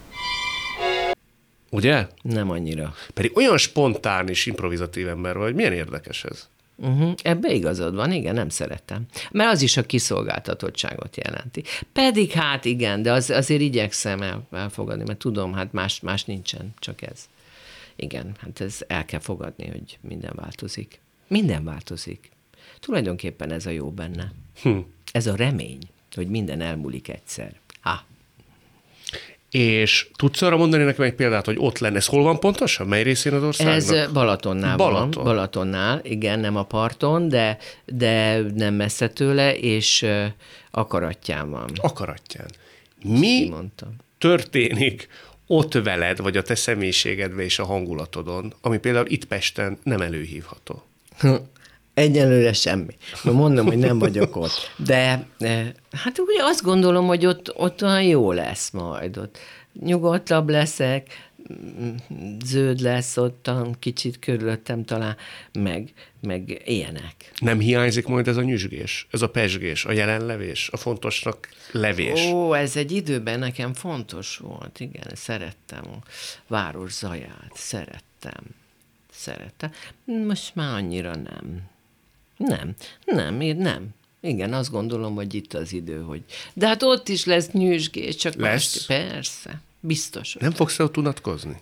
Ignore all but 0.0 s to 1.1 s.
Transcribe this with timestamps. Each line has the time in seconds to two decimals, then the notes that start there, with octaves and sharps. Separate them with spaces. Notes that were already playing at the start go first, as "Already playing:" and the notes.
0.15 B5 C6 D6
0.78 F#4 G#4 B4 C#5 F5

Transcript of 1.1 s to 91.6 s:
ugye? nem annyira. Pedig olyan spontán és improvizatív ember vagy, milyen érdekes ez. Uh-huh. Ebbe igazad van, igen, nem szeretem. Mert az is a kiszolgáltatottságot jelenti. Pedig hát igen, de az, azért igyekszem el, elfogadni, mert tudom, hát más, más nincsen, csak ez. Igen, hát ez el kell fogadni, hogy minden változik. Minden változik. Tulajdonképpen ez a jó benne. Hm. Ez a remény, hogy minden elmúlik egyszer. Ha, És tudsz arra mondani nekem egy példát, hogy ott lenne, ez hol van pontosan? Mely részén az országnak? Ez Balatonnál Balaton. van. Balatonnál, igen, nem a parton, de, de nem messze tőle, és akaratján van. Akaratján. Mi Kimondtam. történik ott veled, vagy a te személyiségedben és a hangulatodon, ami például itt Pesten nem előhívható? Egyelőre semmi. Ma mondom, hogy nem vagyok ott. De hát ugye azt gondolom, hogy ott, ott olyan jó lesz majd. Ott nyugodtabb leszek, zöld lesz ottan, kicsit körülöttem talán, meg, meg ilyenek. Nem hiányzik majd ez a nyüzsgés, ez a pesgés, a jelenlevés, a fontosnak levés? Ó, ez egy időben nekem fontos volt, igen, szerettem a város zaját, szerettem, szerettem. Most már annyira nem. Nem, nem, én nem. Igen, azt gondolom, hogy itt az idő, hogy... De hát ott is lesz nyűsgés, csak Lesz? Most, persze, biztos. Nem fogsz ott unatkozni?